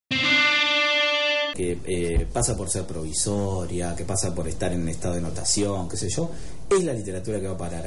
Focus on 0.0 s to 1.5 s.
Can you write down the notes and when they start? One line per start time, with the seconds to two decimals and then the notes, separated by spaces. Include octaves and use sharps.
0.11 C4
0.23 D4